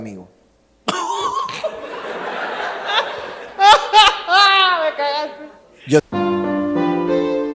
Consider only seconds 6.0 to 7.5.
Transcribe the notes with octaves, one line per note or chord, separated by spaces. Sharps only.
G2 F4
D4
F3 G4 B4
D4 A4 C5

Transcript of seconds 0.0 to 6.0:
amigo. Yo